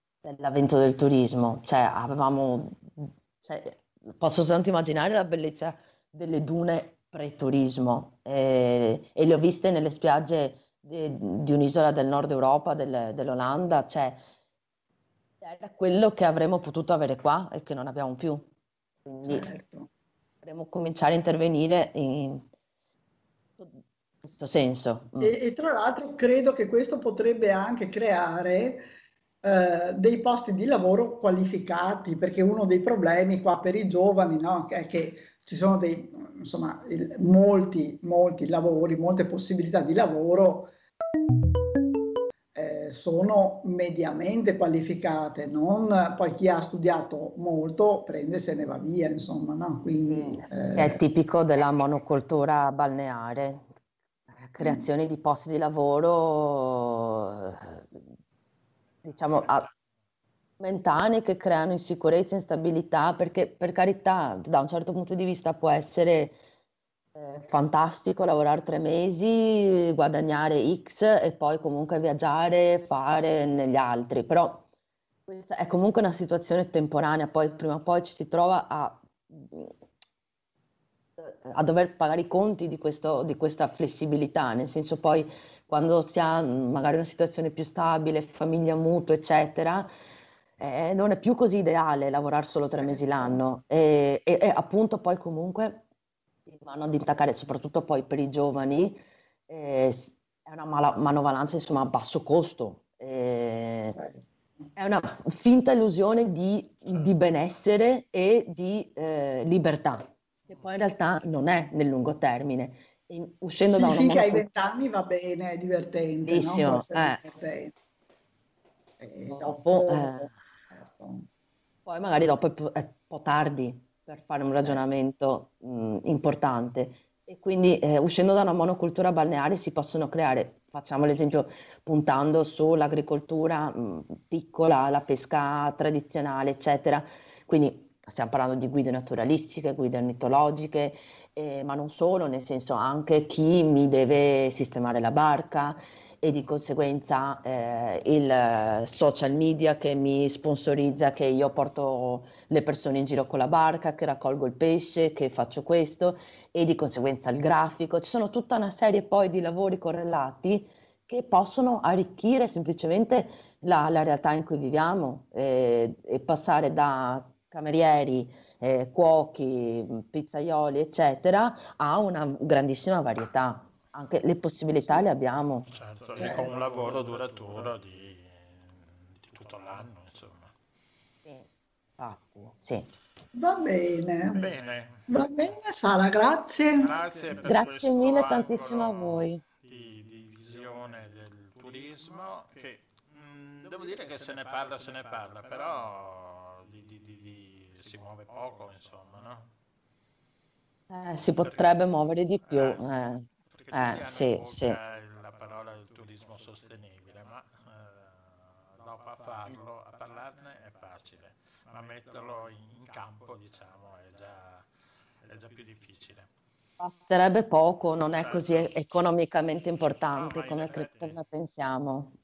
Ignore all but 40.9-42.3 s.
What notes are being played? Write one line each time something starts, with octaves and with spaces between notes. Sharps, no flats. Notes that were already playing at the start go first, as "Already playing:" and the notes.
E5
D#4
B2
E2
B4
C#4
A4
B4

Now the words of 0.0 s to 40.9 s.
dell'avvento del turismo, cioè avevamo, cioè, posso soltanto immaginare la bellezza delle dune pre-turismo eh, e le ho viste nelle spiagge di, di un'isola del nord Europa, del- dell'Olanda, cioè era quello che avremmo potuto avere qua e che non abbiamo più. Quindi Certo. dovremmo cominciare a intervenire in questo senso. Mm. E, e tra l'altro credo che questo potrebbe anche creare eh, dei posti di lavoro qualificati, perché uno dei problemi qua per i giovani, no, è che ci sono dei, insomma, il- molti, molti lavori, molte possibilità di lavoro